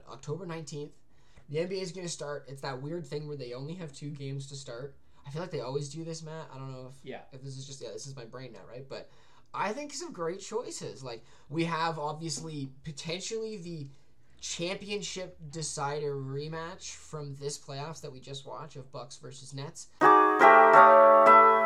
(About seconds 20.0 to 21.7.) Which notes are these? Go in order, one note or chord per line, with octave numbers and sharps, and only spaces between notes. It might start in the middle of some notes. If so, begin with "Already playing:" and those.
D#4 F#4 G#4 D6
A3 G4 A#4 C5
A3 C#5 F5 D#6
A3 B4 E5